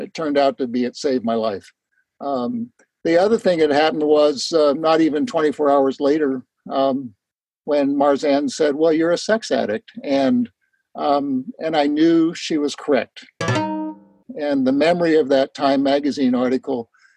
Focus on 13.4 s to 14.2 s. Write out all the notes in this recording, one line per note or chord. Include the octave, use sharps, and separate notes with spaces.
E3
B2
D#4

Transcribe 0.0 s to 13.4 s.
It turned out to be it saved my life. Um, the other thing that happened was uh, not even 24 hours later, um, when Marzanne said, "Well, you're a sex addict," and um, and I knew she was correct.